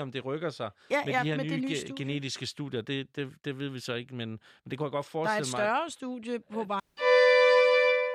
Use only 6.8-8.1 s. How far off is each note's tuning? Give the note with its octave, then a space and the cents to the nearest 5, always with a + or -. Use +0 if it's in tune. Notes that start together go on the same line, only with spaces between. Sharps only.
B4 +25 D5 +0